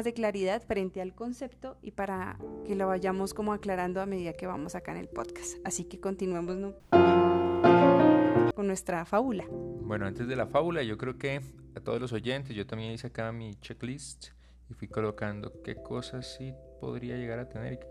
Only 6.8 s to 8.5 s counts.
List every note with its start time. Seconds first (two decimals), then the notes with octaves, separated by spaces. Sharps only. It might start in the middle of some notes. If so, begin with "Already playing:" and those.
6.92 F#2 F3 F4
7.64 A#2 F3 F4
7.81 C#4
7.99 D#4
8.35 A#2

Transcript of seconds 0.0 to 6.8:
de claridad frente al concepto y para que lo vayamos como aclarando a medida que vamos acá en el podcast. Así que continuemos